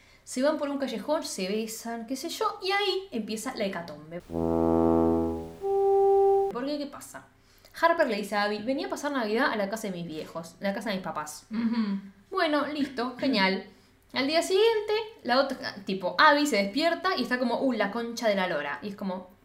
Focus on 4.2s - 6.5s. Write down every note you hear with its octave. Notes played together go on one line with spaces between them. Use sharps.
E2
G4